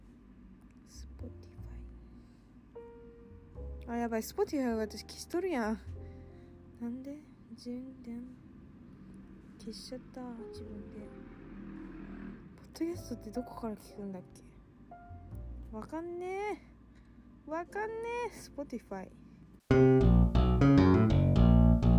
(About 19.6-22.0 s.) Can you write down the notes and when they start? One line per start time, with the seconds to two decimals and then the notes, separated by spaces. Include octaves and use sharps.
19.71 C3
20.01 A#1
20.35 B1
20.61 C#3
20.77 F#2
20.94 A2
21.10 F#1
21.36 A#1
21.83 A#1